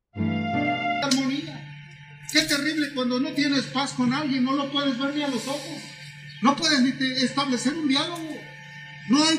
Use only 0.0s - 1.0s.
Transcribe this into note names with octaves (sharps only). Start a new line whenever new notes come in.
G2 E3 A3 F5
B2 A3 D4